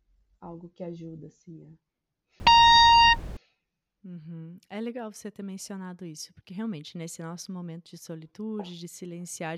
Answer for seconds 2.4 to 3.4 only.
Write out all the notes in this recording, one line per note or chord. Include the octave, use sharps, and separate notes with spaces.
A#5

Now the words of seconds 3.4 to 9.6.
Uhum. É legal você ter mencionado isso, porque realmente nesse nosso momento de solitude, de silenciar